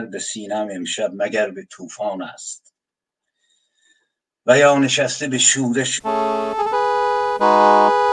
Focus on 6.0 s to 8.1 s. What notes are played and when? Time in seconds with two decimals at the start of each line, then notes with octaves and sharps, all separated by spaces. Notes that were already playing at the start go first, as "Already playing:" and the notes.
6.05 A3 C#4 G#4 A4
6.58 G#4
6.65 A4
6.72 G#4 B4
7.40 G#3 D#4 F#4 G#4 B4